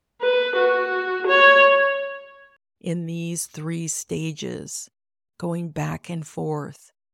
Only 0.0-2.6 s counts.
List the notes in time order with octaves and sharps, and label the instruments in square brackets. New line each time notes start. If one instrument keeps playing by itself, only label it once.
[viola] B4
F#4
C#5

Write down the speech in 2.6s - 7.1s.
in these three stages, going back and forth,